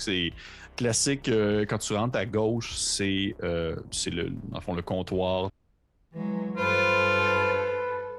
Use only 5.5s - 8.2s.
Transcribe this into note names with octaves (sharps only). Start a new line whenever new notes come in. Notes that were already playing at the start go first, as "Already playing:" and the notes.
E3 F#3 G#3
G2 F4 A4 B4 C5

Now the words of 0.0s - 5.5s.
c'est classique. euh, quand tu rentres à gauche, c'est euh, c'est le, dans le fond, le comptoir